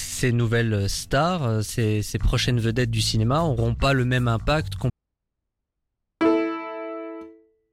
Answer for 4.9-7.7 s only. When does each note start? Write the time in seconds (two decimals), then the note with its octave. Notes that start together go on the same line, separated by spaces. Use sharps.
6.21 E4 A4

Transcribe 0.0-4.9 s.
ces nouvelles stars, euh, ces, prochaines vedettes du cinéma auront pas le même impact qu'ont